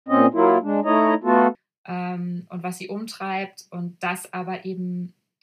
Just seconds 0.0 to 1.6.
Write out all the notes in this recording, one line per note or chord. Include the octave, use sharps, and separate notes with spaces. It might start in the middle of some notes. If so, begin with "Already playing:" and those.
A#2 C4 C#4 D#5
F#3 A#3 E4 F4
G#3 D4
A3 D#4 E4 C#5 D#5 A#5
A3 B3 F4 F#4 A4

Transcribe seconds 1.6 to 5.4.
ähm, und was sie umtreibt und das aber eben